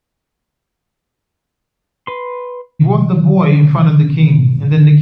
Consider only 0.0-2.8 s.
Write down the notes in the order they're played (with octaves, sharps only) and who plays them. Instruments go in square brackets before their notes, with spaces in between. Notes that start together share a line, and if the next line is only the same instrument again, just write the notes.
[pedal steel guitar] B4 C6